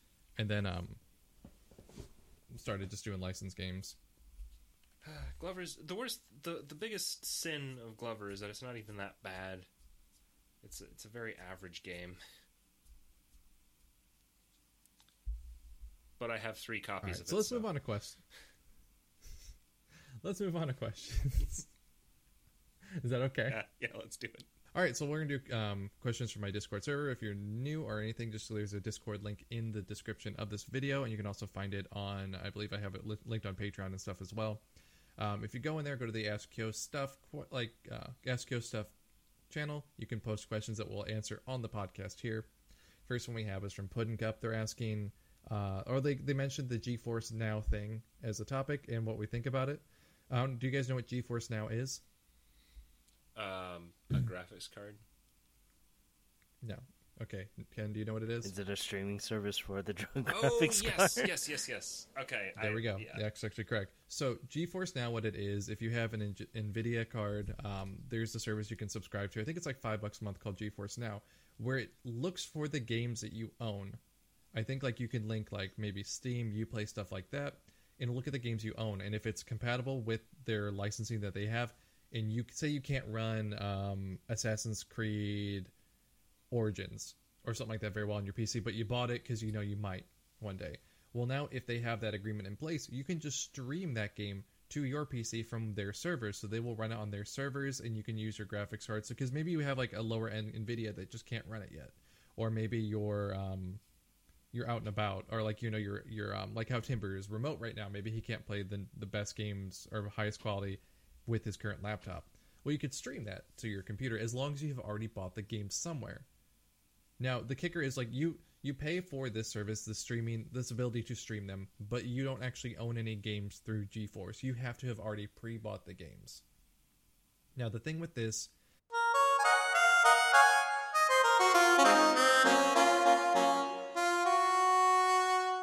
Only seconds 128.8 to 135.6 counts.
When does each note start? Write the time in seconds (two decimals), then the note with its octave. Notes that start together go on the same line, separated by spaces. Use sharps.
128.93 A#4
129.14 C#5
129.39 G#5
129.44 A#4 D#5 F#5
129.74 F5
130.04 A#4 D#5 F#5
130.34 C#5 F5 G#5
130.94 D#5
131.10 C5
131.24 A#4
131.40 F#4
131.54 F4
131.78 C#4
131.85 G#3 C4 D#4
132.15 C4
132.45 F#3 A#3 C#4
132.75 A#3 C#4 F4
133.05 A#3 C#4 F4
133.35 F#3 A#3 C#4
133.96 F4
134.26 F#4